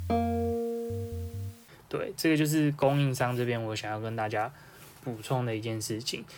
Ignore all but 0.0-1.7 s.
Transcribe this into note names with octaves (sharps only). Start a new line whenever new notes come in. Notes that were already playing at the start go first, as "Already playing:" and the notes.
Already playing: F2
A#3
G2
F2
G2